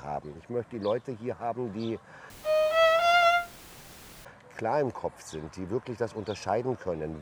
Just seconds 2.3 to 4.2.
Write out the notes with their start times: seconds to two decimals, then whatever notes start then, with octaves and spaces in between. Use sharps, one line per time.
2.45 D#5
2.74 E5
3.02 F5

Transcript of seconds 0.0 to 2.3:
haben. Ich möchte die Leute hier haben, die